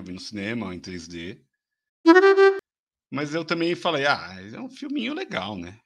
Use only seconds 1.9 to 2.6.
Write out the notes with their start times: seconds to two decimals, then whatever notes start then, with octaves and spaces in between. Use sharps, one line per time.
2.06 E4
2.14 F#4
2.21 G4
2.36 G4